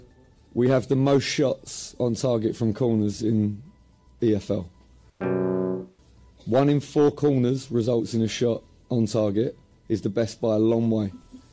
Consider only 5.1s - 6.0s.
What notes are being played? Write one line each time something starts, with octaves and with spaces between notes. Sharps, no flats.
F#2 B2 G3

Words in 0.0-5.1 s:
We have the most shots on target from corners in EFL.